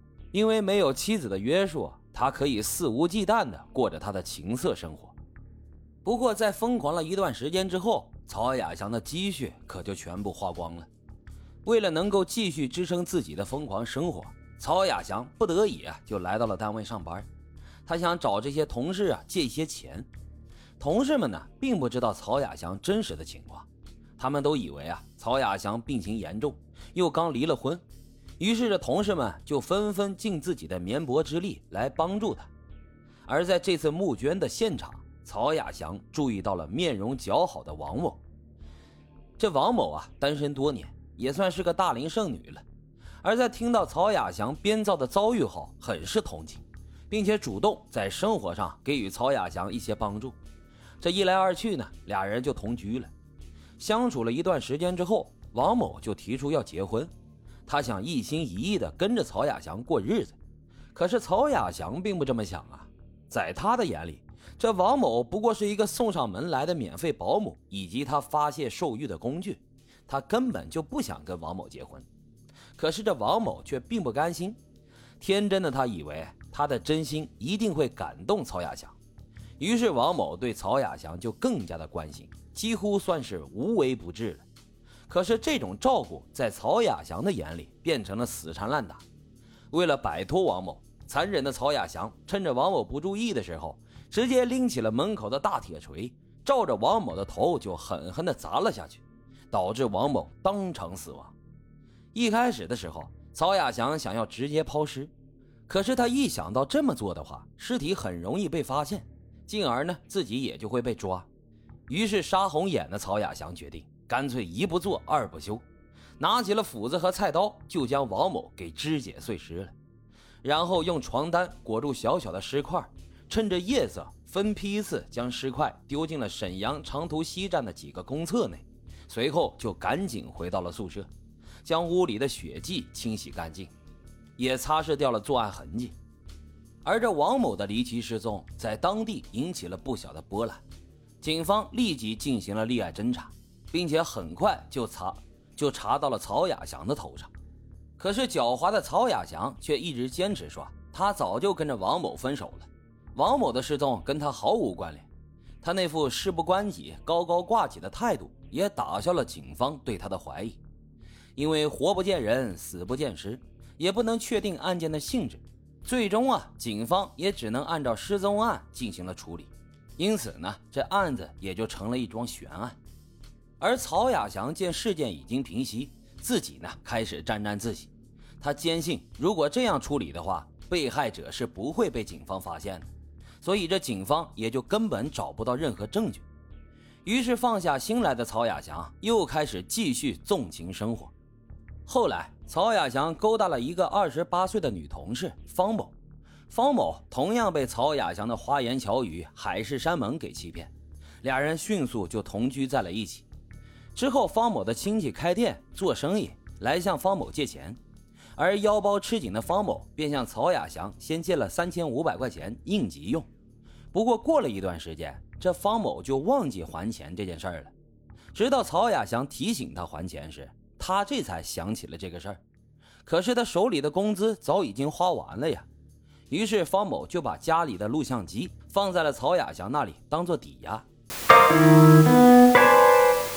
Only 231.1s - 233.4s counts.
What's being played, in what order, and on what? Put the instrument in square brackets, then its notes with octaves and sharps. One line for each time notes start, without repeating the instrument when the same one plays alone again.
[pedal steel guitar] A#4 C5 D#5 F5 D6
D#3 E4
B3
B4 C5 D5 G#5 A5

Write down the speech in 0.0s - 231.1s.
因为没有妻子的约束，他可以肆无忌惮地过着他的情色生活。不过，在疯狂了一段时间之后，曹亚祥的积蓄可就全部花光了。为了能够继续支撑自己的疯狂生活。曹亚祥不得已，就来到了单位上班。他想找这些同事啊借一些钱。同事们呢，并不知道曹亚祥真实的情况，他们都以为啊，曹亚祥病情严重，又刚离了婚。于是这同事们就纷纷尽自己的绵薄之力来帮助他。而在这次募捐的现场，曹亚祥注意到了面容姣好的王某。这王某啊，单身多年，也算是个大龄剩女了。而在听到曹亚祥编造的遭遇后，很是同情，并且主动在生活上给予曹亚祥一些帮助。这一来二去呢，俩人就同居了。相处了一段时间之后，王某就提出要结婚，他想一心一意的跟着曹亚祥过日子。可是曹亚祥并不这么想啊，在他的眼里，这王某不过是一个送上门来的免费保姆，以及他发泄兽欲的工具，他根本就不想跟王某结婚。可是这王某却并不甘心，天真的他以为他的真心一定会感动曹亚祥，于是王某对曹亚祥就更加的关心，几乎算是无微不至了。可是这种照顾在曹亚祥的眼里变成了死缠烂打。为了摆脱王某，残忍的曹亚祥趁着王某不注意的时候，直接拎起了门口的大铁锤，照着王某的头就狠狠地砸了下去，导致王某当场死亡。一开始的时候，曹亚祥想要直接抛尸，可是他一想到这么做的话，尸体很容易被发现，进而呢自己也就会被抓。于是杀红眼的曹亚祥决定，干脆一不做二不休，拿起了斧子和菜刀，就将王某给肢解碎尸了，然后用床单裹住小小的尸块，趁着夜色分批次将尸块丢进了沈阳长途西站的几个公厕内，随后就赶紧回到了宿舍。将屋里的血迹清洗干净，也擦拭掉了作案痕迹。而这王某的离奇失踪，在当地引起了不小的波澜。警方立即进行了立案侦查，并且很快就查就查到了曹亚祥的头上。可是狡猾的曹亚祥却一直坚持说，他早就跟着王某分手了，王某的失踪跟他毫无关联。他那副事不关己、高高挂起的态度，也打消了警方对他的怀疑。因为活不见人，死不见尸，也不能确定案件的性质，最终啊，警方也只能按照失踪案进行了处理。因此呢，这案子也就成了一桩悬案。而曹亚祥见事件已经平息，自己呢开始沾沾自喜。他坚信，如果这样处理的话，被害者是不会被警方发现的，所以这警方也就根本找不到任何证据。于是放下心来的曹亚祥又开始继续纵情生活。后来，曹亚祥勾搭了一个二十八岁的女同事方某，方某同样被曹亚祥的花言巧语、海誓山盟给欺骗，俩人迅速就同居在了一起。之后，方某的亲戚开店做生意，来向方某借钱，而腰包吃紧的方某便向曹亚祥先借了三千五百块钱应急用。不过过了一段时间，这方某就忘记还钱这件事儿了。直到曹亚祥提醒他还钱时，他这才想起了这个事儿。可是他手里的工资早已经花完了呀。于是方某就把家里的录像机放在了曹亚祥那里当做抵押，